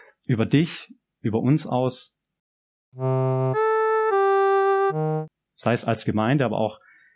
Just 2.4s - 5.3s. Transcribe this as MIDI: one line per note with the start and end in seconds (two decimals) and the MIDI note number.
2.95 3.52 48
3.54 4.10 69
4.11 4.92 67
4.92 5.20 51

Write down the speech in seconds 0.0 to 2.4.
über dich, über uns aus,